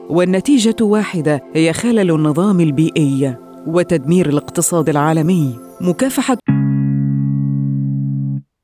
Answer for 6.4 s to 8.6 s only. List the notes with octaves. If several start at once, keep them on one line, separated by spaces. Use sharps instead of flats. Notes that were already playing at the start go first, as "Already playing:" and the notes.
C#3 G#3 C#4